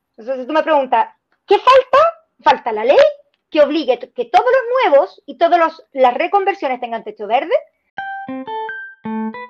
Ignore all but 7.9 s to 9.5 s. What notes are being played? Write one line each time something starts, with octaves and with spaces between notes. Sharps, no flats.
G5
C4
A4
G6
A3
B4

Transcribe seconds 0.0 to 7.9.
entonces tú me preguntas, ¿qué falta? Falta la ley que obligue que todos los nuevos y todas las reconversiones tengan techo verde